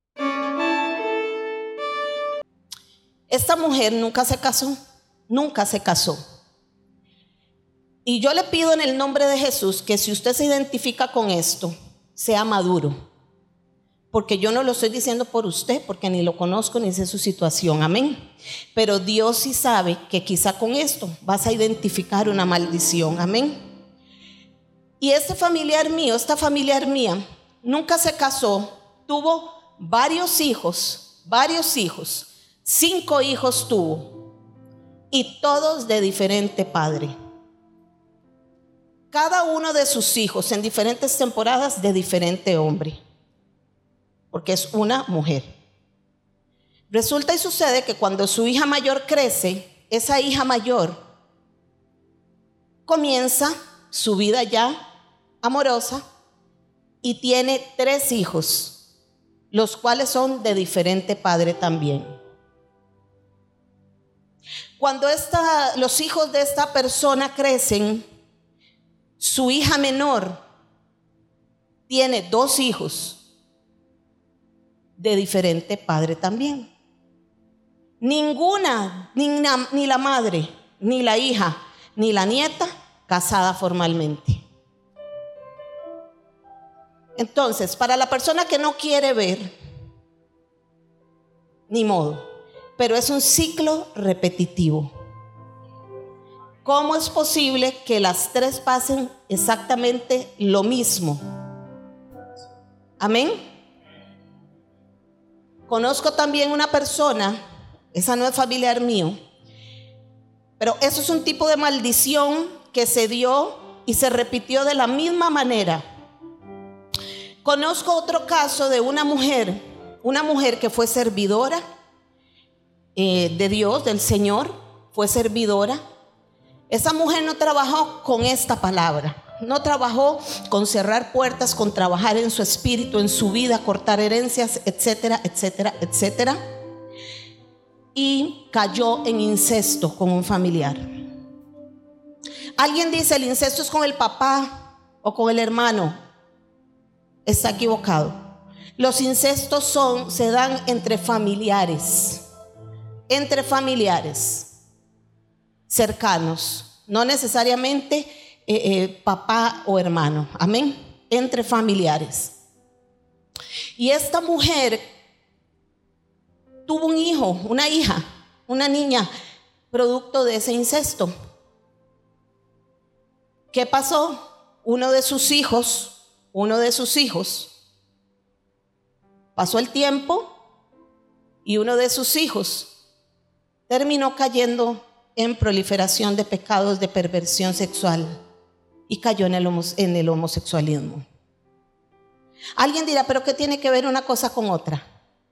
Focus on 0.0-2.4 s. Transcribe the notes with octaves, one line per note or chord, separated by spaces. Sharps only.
C#4 D5
E4 A5
A4
D5